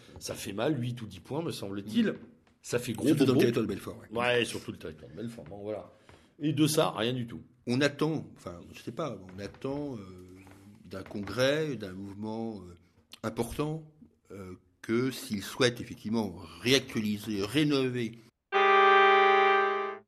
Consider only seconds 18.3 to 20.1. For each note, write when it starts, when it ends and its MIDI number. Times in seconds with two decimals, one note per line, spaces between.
18.53 19.93 45
18.53 19.93 56
18.53 19.93 67